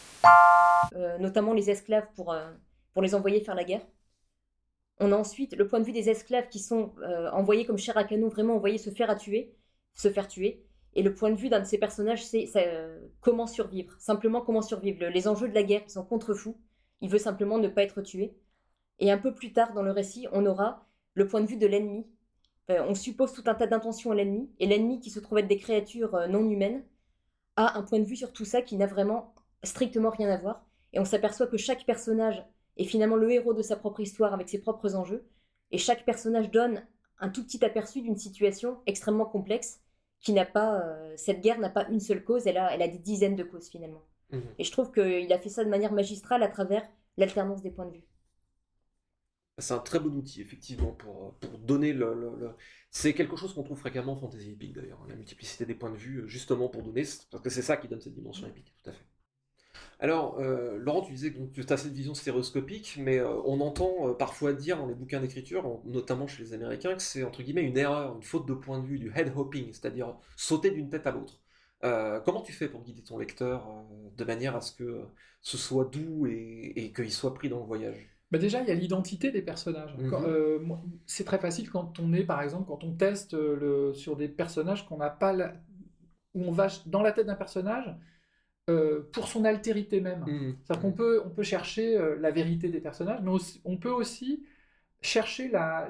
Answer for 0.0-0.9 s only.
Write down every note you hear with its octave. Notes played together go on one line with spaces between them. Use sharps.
F5 A5 C6 D6 F6